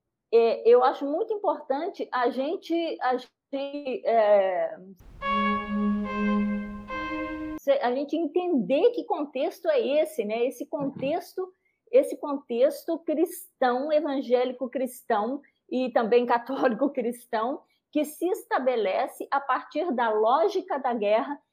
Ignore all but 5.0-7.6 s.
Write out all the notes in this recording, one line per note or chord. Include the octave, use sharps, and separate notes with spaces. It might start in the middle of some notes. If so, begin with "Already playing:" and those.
G#3 C#5
C5
D#4 C5